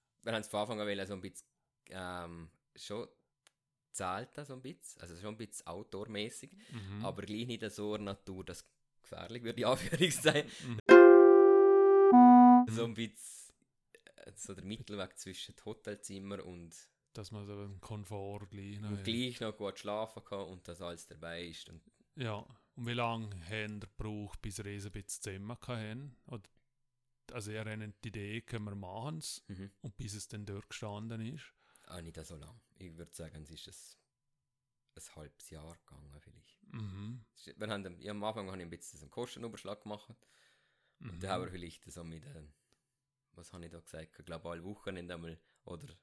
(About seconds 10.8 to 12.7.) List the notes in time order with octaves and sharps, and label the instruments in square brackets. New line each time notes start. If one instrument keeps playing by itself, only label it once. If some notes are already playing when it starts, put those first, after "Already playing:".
[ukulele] F4 C5 [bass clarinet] G4
[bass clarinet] B3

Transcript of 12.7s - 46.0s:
so ein bisschen, so der Mittelweg zwischen Hotelzimmer und, Dass man so einen Komfort gleich noch und gleich noch gut schlafen kann und dass alles dabei ist und Ja. Und wie lange haben ihr gebraucht, bis ihr ein bisschen zusammen hatten? Oder, also ihr habt die Idee, können wir machen es, mhm. und bis es dann durchgestanden ist. Auch nicht so lang. Ich würde sagen, es ist ein, ein halbes Jahr gegangen vielleicht. Mhm. Wir haben, am- ja, am Anfang habe ich ein bisschen so einen Kostenüberschlag gemacht. Mhm. Da haben wir vielleicht so mit, äh, was habe ich da gesagt, ich glaube alle Wochenende einmal, oder